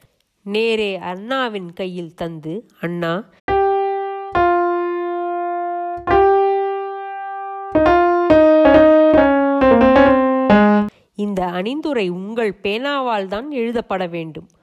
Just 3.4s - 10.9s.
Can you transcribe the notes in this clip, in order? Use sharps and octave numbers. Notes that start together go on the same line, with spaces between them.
G4
F4
F4
G4
D#4
F4
D#4
C#4
D#4
D#4
C#4
C4
A#3
C4
C#4
C4
G#3